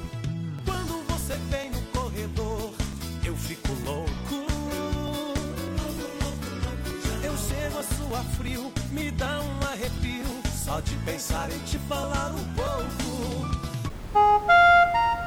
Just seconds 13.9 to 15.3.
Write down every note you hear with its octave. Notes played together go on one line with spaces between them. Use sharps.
G#4
F5
A#5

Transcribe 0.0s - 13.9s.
Quando você vem no corredor, eu fico louco. Eu chego a suar frio, me dá um arrepio. Só de pensar em te falar um pouco.